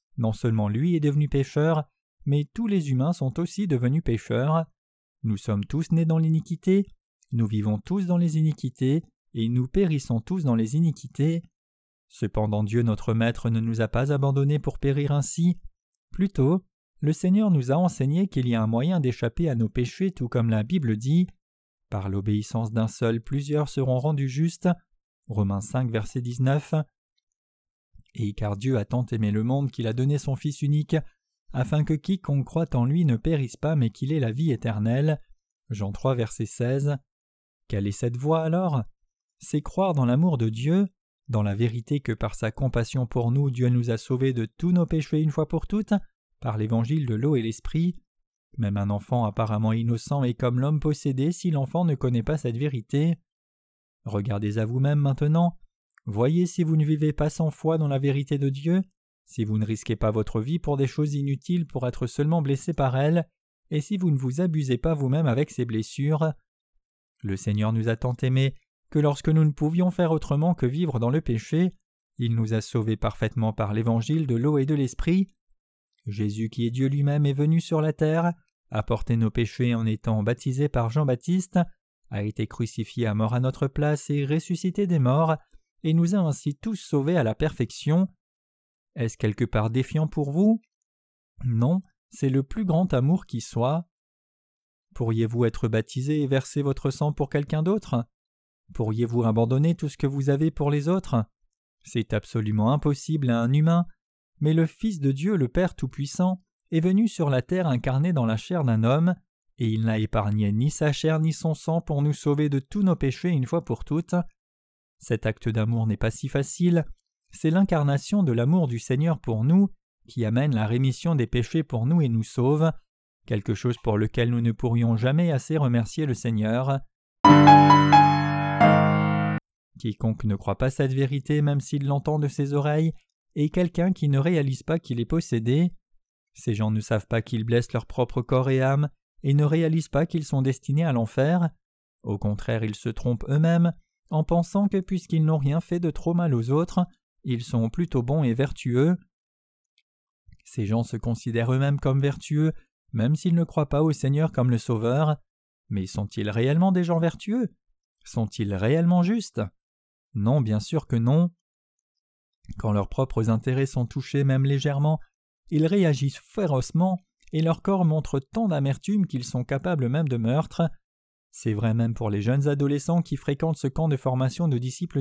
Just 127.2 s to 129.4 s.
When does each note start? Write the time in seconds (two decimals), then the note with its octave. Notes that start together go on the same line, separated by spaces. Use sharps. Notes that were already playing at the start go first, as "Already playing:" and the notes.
127.24 G2 D3 B5
127.47 G#5
127.70 B5
127.92 G#5
128.61 G#2 D#3 F5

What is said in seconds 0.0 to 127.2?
non seulement lui est devenu pécheur, mais tous les humains sont aussi devenus pécheurs. Nous sommes tous nés dans l'iniquité, nous vivons tous dans les iniquités, et nous périssons tous dans les iniquités. Cependant Dieu notre Maître ne nous a pas abandonnés pour périr ainsi. Plutôt, le Seigneur nous a enseigné qu'il y a un moyen d'échapper à nos péchés tout comme la Bible dit. Par l'obéissance d'un seul, plusieurs seront rendus justes. Romains 5, verset 19. Et car Dieu a tant aimé le monde qu'il a donné son Fils unique, afin que quiconque croit en lui ne périsse pas mais qu'il ait la vie éternelle. Jean 3, verset 16. Quelle est cette voie alors? C'est croire dans l'amour de Dieu, dans la vérité que par sa compassion pour nous Dieu nous a sauvés de tous nos péchés une fois pour toutes, par l'évangile de l'eau et l'esprit. Même un enfant apparemment innocent est comme l'homme possédé si l'enfant ne connaît pas cette vérité. Regardez à vous-même maintenant, voyez si vous ne vivez pas sans foi dans la vérité de Dieu, si vous ne risquez pas votre vie pour des choses inutiles pour être seulement blessé par elle, et si vous ne vous abusez pas vous-même avec ces blessures. Le Seigneur nous a tant aimés que lorsque nous ne pouvions faire autrement que vivre dans le péché, il nous a sauvés parfaitement par l'évangile de l'eau et de l'esprit. Jésus qui est Dieu lui-même est venu sur la terre, a porté nos péchés en étant baptisé par Jean-Baptiste, a été crucifié à mort à notre place et ressuscité des morts, et nous a ainsi tous sauvés à la perfection. Est-ce quelque part défiant pour vous? Non, c'est le plus grand amour qui soit. Pourriez-vous être baptisé et verser votre sang pour quelqu'un d'autre? Pourriez-vous abandonner tout ce que vous avez pour les autres? C'est absolument impossible à un humain, mais le Fils de Dieu, le Père Tout-Puissant, est venu sur la terre incarné dans la chair d'un homme, et il n'a épargné ni sa chair ni son sang pour nous sauver de tous nos péchés une fois pour toutes. Cet acte d'amour n'est pas si facile, c'est l'incarnation de l'amour du Seigneur pour nous qui amène la rémission des péchés pour nous et nous sauve, quelque chose pour lequel nous ne pourrions jamais assez remercier le Seigneur.